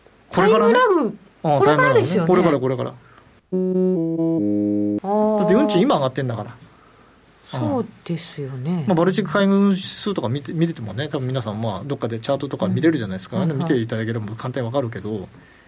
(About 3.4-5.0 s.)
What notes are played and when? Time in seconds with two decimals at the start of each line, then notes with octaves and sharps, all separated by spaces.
3.53 F#3
3.74 F#3
3.96 E3
4.18 E3
4.39 G#2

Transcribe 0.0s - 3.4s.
これからね、これからですよね。これからこれから。だ